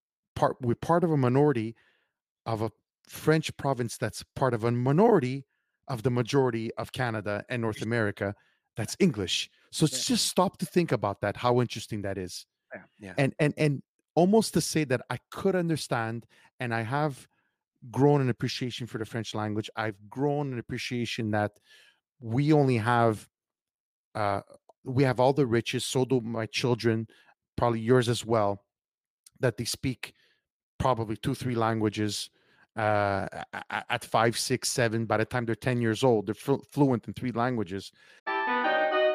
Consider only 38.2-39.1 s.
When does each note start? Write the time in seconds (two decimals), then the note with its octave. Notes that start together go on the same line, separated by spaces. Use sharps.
38.27 E4 G4 A5
38.48 B3
38.64 F#3 D4 D#4 G5
38.92 F#4 D#5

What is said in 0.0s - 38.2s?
part. We're part of a minority of a French province that's part of a minority of the majority of Canada and North America that's English. So yeah. just stop to think about that, how interesting that is. Yeah. yeah. And and and almost to say that I could understand and I have grown an appreciation for the French language. I've grown an appreciation that we only have uh we have all the riches, so do my children, probably yours as well, that they speak probably two, three languages uh, at five, six, seven. By the time they're 10 years old, they're fl- fluent in three languages.